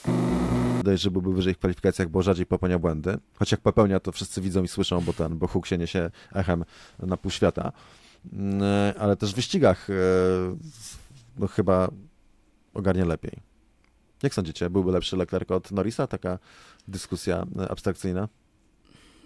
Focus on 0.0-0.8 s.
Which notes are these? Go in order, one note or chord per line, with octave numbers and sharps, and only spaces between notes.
B2 F3
B1
B2